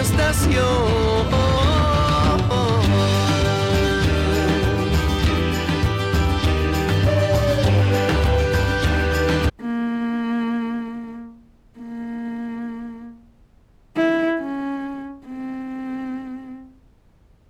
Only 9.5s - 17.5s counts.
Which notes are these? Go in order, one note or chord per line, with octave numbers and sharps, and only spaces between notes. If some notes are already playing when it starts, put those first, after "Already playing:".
A#3
A#3
E4
C#4
C4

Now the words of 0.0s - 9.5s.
estación.